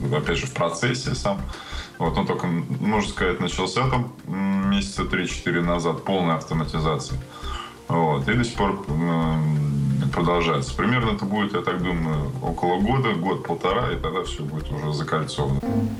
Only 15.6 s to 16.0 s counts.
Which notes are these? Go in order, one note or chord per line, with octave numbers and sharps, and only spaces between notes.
G#2 A3 A#3 C4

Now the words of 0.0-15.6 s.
опять же, в процессе сам. Вот, он только, можно сказать, начался там месяца 3-4 назад, полная автоматизация. Вот, и до сих пор э, продолжается. Примерно это будет, я так думаю, около года, год-полтора, и тогда все будет уже закольцовано,